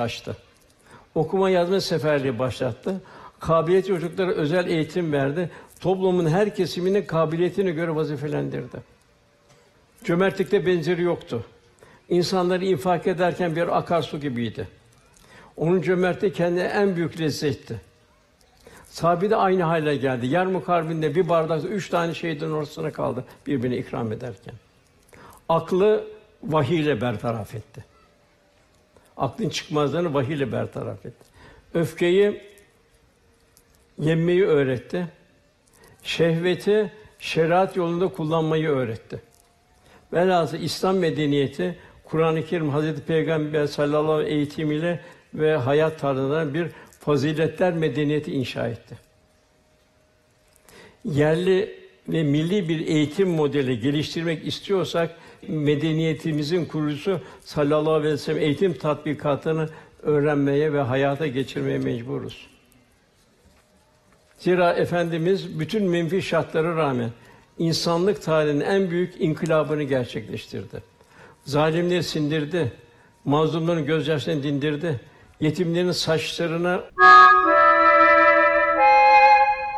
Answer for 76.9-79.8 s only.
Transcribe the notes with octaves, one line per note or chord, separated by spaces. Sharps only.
F#4 C#6 D#6 G#6
E4 D5 E6
C5 G#5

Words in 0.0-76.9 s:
açtı. Okuma yazma seferliği başlattı. Kabiliyet çocuklara özel eğitim verdi. Toplumun her kesiminin kabiliyetine göre vazifelendirdi. Cömertlikte benzeri yoktu. İnsanları infak ederken bir akarsu gibiydi. Onun cömertliği kendine en büyük lezzetti. Sahabi de aynı hale geldi. Yarmuk Harbi'nde bir bardakta üç tane şehidin ortasına kaldı birbirine ikram ederken. Aklı vahiy ile bertaraf etti. Aklın çıkmazlarını vahiy ile bertaraf etti. Öfkeyi yenmeyi öğretti. Şehveti şeriat yolunda kullanmayı öğretti. Velhâsıl İslam medeniyeti Kur'an-ı Kerim Hazreti Peygamber sallallahu aleyhi ve sellem eğitimiyle ve hayat tarzından bir faziletler medeniyeti inşa etti. Yerli ve milli bir eğitim modeli geliştirmek istiyorsak medeniyetimizin kurucusu sallallahu aleyhi ve sellem eğitim tatbikatını öğrenmeye ve hayata geçirmeye mecburuz. Zira efendimiz bütün menfi şartlara rağmen insanlık tarihinin en büyük inkılabını gerçekleştirdi. Zalimleri sindirdi, mazlumların gözyaşlarını dindirdi. Yetimlerin saçlarına